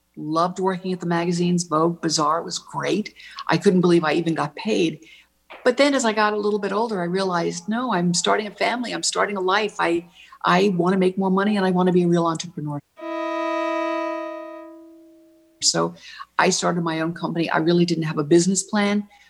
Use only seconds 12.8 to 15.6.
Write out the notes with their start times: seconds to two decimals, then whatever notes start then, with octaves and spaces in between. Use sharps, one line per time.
13.00 E4 D#5